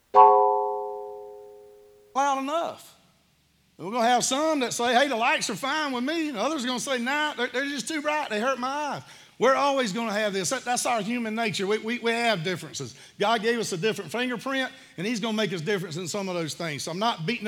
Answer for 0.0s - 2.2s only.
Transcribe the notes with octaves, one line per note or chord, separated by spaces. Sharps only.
G#4 C5 F#5 A5 B5 C#6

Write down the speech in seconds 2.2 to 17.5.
loud enough. And we're going to have some that say, hey, the lights are fine with me, and others are going to say, nah, they're, they're, just too bright, they hurt my eyes. We're always going to have this. That, that's our human nature. We, we, we have differences. God gave us a different fingerprint, and He's going to make us difference in some of those things. So I'm not beating